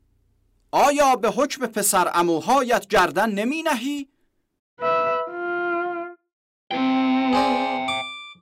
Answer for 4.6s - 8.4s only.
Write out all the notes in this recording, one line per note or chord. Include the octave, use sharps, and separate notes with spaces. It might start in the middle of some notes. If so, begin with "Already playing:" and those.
B4 E5
F4
C4 E5 G5
G#4 C5 D5
D6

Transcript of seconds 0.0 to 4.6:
آیا به حکم پسر اموهایت گردن نمی نهی؟